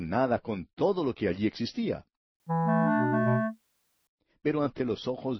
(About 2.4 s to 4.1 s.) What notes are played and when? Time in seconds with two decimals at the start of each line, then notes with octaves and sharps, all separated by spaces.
2.48 E3
2.64 A3
2.78 D4
2.94 B2
3.10 A3
3.24 B2